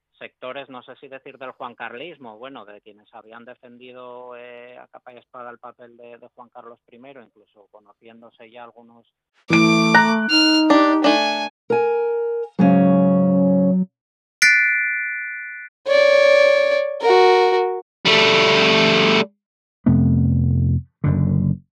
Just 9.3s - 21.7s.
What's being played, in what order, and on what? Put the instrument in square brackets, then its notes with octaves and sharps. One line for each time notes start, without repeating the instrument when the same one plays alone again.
[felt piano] E3 D7 [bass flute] A3 [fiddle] D6
[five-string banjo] A#5 [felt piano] F#6
[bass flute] D#4 [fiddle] F6
[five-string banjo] D4 [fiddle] G4
[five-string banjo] A3 D4 [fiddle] G#5
[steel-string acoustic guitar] A#4 G#5
[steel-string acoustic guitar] G#2 C#3 C#4 [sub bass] F#3
[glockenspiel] F#6 A6 B6 C7 D7
[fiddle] C#5 D5
F#4 A#4
[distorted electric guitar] G3 A3
[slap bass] F2 C3 A3 B3
F#1 F#2 D3